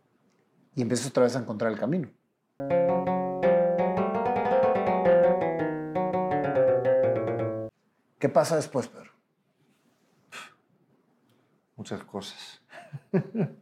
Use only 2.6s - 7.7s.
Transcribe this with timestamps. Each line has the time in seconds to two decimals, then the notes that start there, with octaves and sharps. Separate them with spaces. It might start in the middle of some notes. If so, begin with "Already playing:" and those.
Already playing: C#3
2.70 F3
2.89 F#3
3.07 F#3
3.43 F3 G3
3.78 F#3 G#3
3.97 G3 A3
4.14 A#3
4.25 B3
4.36 G#3 A#3
4.45 B3
4.51 A#3 C4
4.63 A3 B3
4.75 G3 A3
4.86 F#3 G#3
5.05 F3 G3
5.23 F#3
5.41 E3
5.59 D#3
5.95 F#3
6.13 F#3
6.31 D3
6.44 C#3
6.55 C3
6.68 B2
6.85 C3
7.03 A#2
7.16 A2
7.27 A#2
7.39 A2